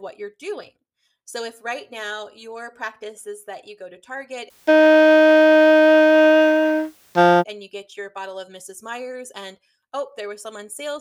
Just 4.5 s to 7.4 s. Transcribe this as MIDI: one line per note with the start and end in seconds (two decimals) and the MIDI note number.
4.69 6.83 63
7.17 7.40 53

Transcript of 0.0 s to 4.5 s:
what you're doing. So if right now your practice is that you go to Target